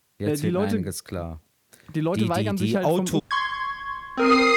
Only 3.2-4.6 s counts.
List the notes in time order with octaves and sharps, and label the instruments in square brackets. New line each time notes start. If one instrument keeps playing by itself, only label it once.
[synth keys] C6 C#6 G#6
[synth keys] C4 A#4 [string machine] D#6 C7